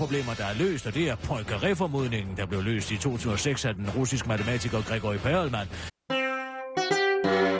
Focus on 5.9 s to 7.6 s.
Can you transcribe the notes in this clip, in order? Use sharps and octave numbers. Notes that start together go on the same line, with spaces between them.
C4
F#4
G4
F#2